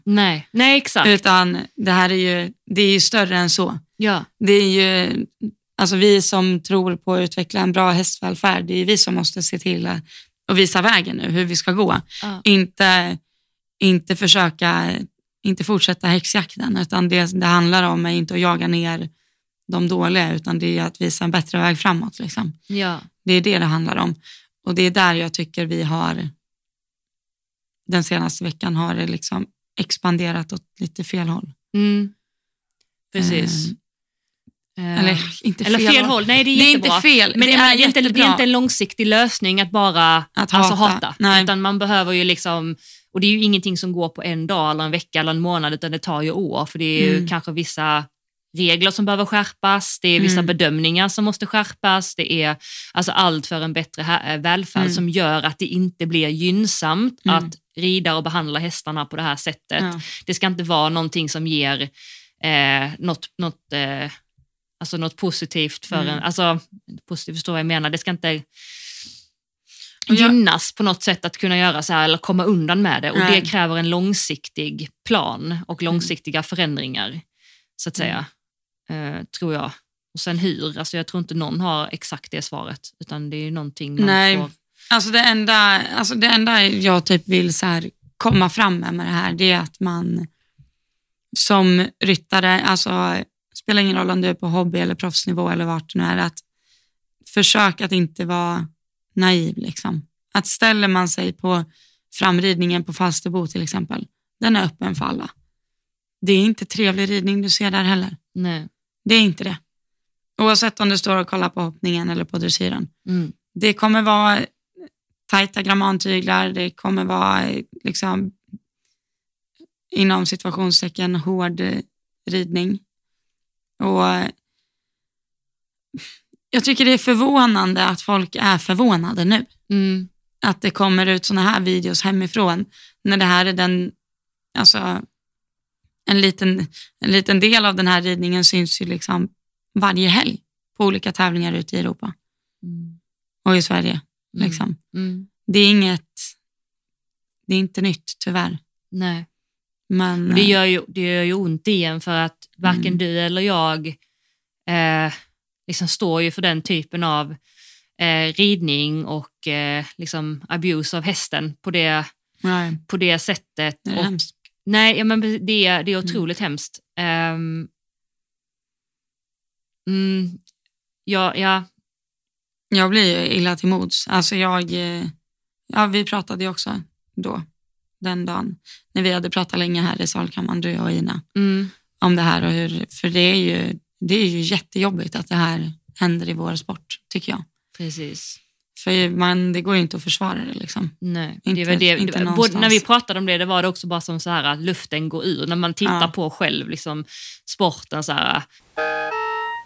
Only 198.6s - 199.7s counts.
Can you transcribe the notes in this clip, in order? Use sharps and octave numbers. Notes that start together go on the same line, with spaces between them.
D#3 G#5
A4 A#5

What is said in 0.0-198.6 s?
Nej, nej exakt. Utan det här är ju, det är ju större än så. Ja. Det är ju, alltså vi som tror på att utveckla en bra hästvälfärd, det är vi som måste se till att, visa vägen nu, hur vi ska gå. Ja. Inte, inte försöka, inte fortsätta häxjakten, utan det det handlar om är inte att jaga ner de dåliga, utan det är att visa en bättre väg framåt. Liksom. Ja. Det är det det handlar om. Och det är där jag tycker vi har, den senaste veckan har det liksom expanderat åt lite fel håll. Mm. Precis. Eh, Eh, Eller inte eller fel håll. Nej, det är Det är inte fel, Men det det, är är, inte, det är inte en långsiktig lösning att bara Att alltså, hata. hata. Nej. Utan man behöver ju liksom, och det är ju ingenting som går på en dag eller en vecka eller en månad utan det tar ju år för det är ju Mm. kanske vissa regler som behöver skärpas, det är vissa Mm. bedömningar som måste skärpas, det är alltså allt för en bättre eh, välfärd Mm. som gör att det inte blir gynnsamt Mm. att rida och behandla hästarna på det här sättet. Ja. Det ska inte vara någonting som ger eh, något, något, eh, alltså något positivt för Mm. en, alltså positivt förstår vad jag menar, det ska inte Och jag- gynnas på något sätt att kunna göra så här eller komma undan med det och Nej. det kräver en långsiktig plan och långsiktiga förändringar så att säga, eh, tror jag. Och sen hur, alltså jag tror inte någon har exakt det svaret utan det är ju någonting man Nej. får... Alltså det enda, alltså det enda jag typ vill så här komma fram med, med det här, det är att man som ryttare, alltså spelar ingen roll om du är på hobby eller proffsnivå eller vart du nu är, att försök att inte vara naiv. Liksom. Att ställer man sig på framridningen på Falsterbo till exempel, den är öppen för alla. Det är inte trevlig ridning du ser där heller. Nej. Det är inte det. Oavsett om du står och kollar på hoppningen eller på dressyren. Mm. Det kommer vara tajta grammantyglar, det kommer vara liksom inom situationstecken hård ridning. Och jag tycker det är förvånande att folk är förvånade nu. Mm. Att det kommer ut såna här videos hemifrån när det här är den, alltså en liten, en liten del av den här ridningen syns ju liksom varje helg på olika tävlingar ute i Europa Mm. och i Sverige. Mm. Liksom. Mm. Det är inget, det är inte nytt tyvärr. Nej. Men Och det, gör ju, det gör ju ont igen för att varken Mm. du eller jag eh, liksom står ju för den typen av eh, ridning och eh, liksom abuse av hästen på det, nej, på det sättet. det och. Nej, ja, men det, är- det är otroligt hemskt. Ehm, mm, ja, ja, Jag blir ju illa till mods. Alltså jag, eh, ja, vi pratade ju också då, den dagen, när vi hade pratat länge här i Salkammaren, du och Ina, mm, om det här. Och hur, för det är, ju, det är ju jättejobbigt att det här händer i vår sport, tycker jag. precis. För man, det går ju inte att försvara det. Liksom. Nej, Inte- det var det, inte det både, när vi pratade om det, det var det också bara som så här att luften går ur. När man tittar Ja. på själv liksom, sporten, så här,